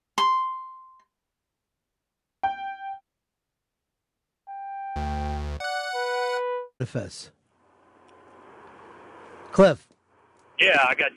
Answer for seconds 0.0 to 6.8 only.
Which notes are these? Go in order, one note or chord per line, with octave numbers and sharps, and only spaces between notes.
C6
G5
G5
D2
D5 F#5 F#6
B4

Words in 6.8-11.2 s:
of Cliff. Yeah, I got